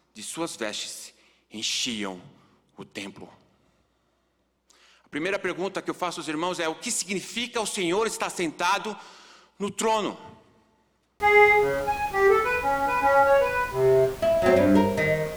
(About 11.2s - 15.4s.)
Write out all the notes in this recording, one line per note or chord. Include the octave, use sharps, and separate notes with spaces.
G#4
C#3
G#5
G4
A4
B4
C#4
B4
C#4
C#5
B4
C3
E4
F#3 C4
G2
A#4
D#3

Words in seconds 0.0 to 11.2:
de suas vestes enchiam o templo. A primeira pergunta que eu faço aos irmãos é: o que significa o Senhor estar sentado no trono?